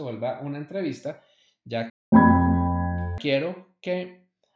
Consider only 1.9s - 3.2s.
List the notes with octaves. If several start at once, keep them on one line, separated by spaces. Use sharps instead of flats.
F2 G5 B5 G#6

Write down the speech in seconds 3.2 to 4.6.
quiero que